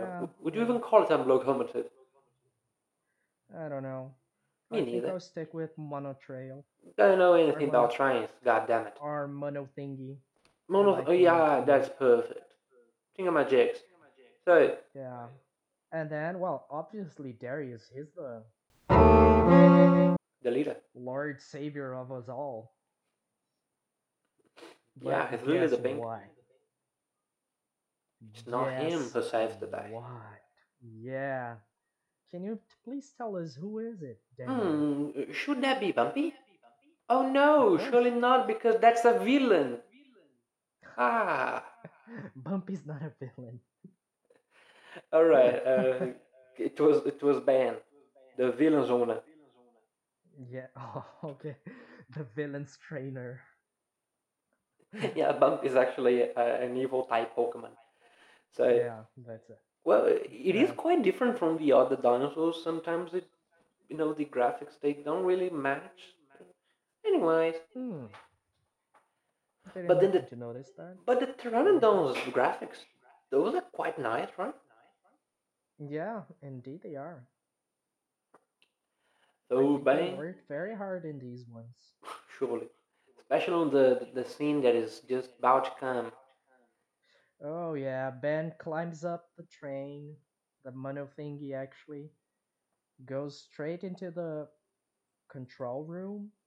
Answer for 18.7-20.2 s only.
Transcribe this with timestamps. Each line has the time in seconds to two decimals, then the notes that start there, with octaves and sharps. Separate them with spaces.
18.89 D#2 A3
19.46 F3 C#4